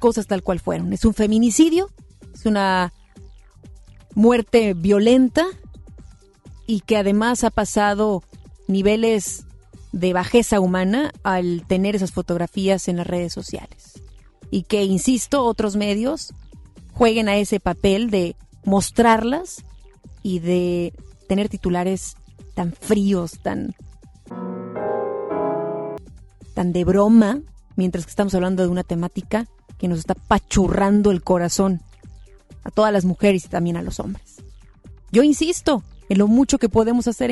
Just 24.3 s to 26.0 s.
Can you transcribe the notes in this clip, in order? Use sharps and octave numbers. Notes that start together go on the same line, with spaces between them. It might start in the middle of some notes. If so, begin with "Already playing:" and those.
Already playing: A#2 F#3 B3
G3 A#3 D#4 G#4 C5
D3 F3 G#3 C#4 E4